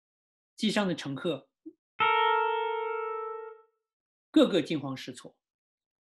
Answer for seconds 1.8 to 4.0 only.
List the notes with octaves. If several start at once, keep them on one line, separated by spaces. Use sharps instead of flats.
A4 A#4